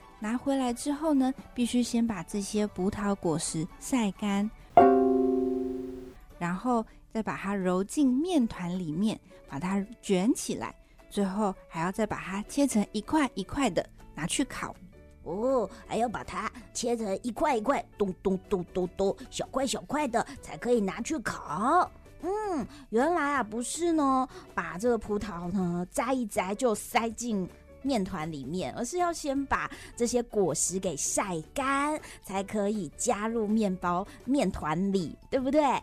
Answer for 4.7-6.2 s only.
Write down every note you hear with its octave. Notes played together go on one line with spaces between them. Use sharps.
C4 F#4 G4 C#5 F5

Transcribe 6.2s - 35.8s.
然后再把它揉进面团里面，把它卷起来，最后还要再把它切成一块一块的拿去烤。哦，还要把它切成一块一块，咚咚咚咚咚，小块小块的，才可以拿去烤。嗯，原来啊，不是呢，把这个葡萄呢摘一摘就塞进。面团里面，而是要先把这些果实给晒干，才可以加入面包面团里，对不对？